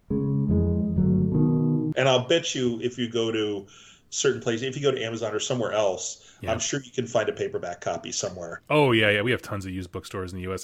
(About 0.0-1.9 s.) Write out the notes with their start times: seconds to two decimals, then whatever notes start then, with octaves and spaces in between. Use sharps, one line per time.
0.10 C#3 G#3
0.49 F2 E3 G#3
0.96 G1 F#3 A3
1.32 B2 D#3